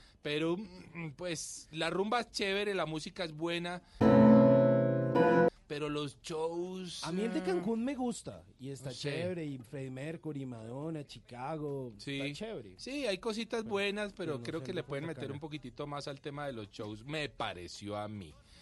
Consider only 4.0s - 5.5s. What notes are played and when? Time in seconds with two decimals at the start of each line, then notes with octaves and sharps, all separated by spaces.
4.01 C3 E3 A3 C#4 E4
5.15 E3 F3 B4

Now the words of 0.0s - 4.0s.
Pero mm, pues la rumba es chévere, la música es buena,